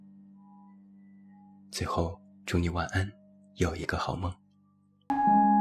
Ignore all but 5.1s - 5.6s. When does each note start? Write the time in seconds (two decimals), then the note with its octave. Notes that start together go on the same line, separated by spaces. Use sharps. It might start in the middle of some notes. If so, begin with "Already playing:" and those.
Already playing: C#4 G#5
5.27 G#3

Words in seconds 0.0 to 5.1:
最后，祝你晚安，有一个好梦。